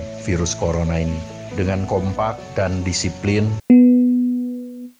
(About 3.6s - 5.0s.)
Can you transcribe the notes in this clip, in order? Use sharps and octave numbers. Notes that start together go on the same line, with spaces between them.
B3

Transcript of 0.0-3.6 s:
virus corona ini. Dengan kompak dan disiplin